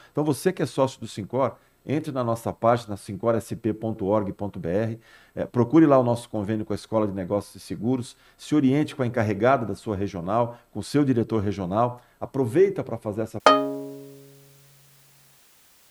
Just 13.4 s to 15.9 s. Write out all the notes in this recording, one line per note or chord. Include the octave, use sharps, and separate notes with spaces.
C#3 D#5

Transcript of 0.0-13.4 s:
Então, você que é sócio do Sincor, entre na nossa página sincorsp.org.br, é, procure lá o nosso convênio com a Escola de Negócios e Seguros, se oriente com a encarregada da sua regional, com o seu diretor regional, aproveita para fazer essa